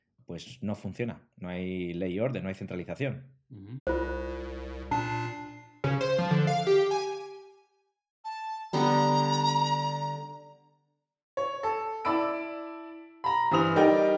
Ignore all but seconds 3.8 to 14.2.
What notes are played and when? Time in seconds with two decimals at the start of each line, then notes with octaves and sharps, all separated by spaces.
3.87 C2 F4 C5
4.91 A#2 D4 A5 C7
5.84 C#3
6.01 C5
6.18 F3
6.31 D3
6.47 F5
6.67 G4
6.91 G#5
8.24 A5
8.73 D3 G3 B3 A#5
11.37 C#5
11.63 A4
12.05 E4 D5 A5 B5 E6 D7
13.24 A#5 B5
13.51 G2 E3 C5 D#6 F7
13.76 G3 D#4 A#4 D5 G5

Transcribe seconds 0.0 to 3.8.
Pues no funciona, no hay ley y orden, no hay centralización.